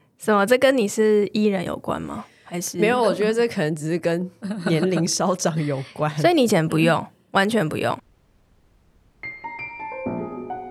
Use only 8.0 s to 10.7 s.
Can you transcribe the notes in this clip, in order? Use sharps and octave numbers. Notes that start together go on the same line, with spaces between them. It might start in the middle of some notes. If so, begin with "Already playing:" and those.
C7
A#5
D7
A5
C5
A#1
G#4
B2
F#5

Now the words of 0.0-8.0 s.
什么？这跟你是艺人有关吗？还是没有？我觉得这可能只是跟年龄稍长有关。所以你以前不用，完全不用。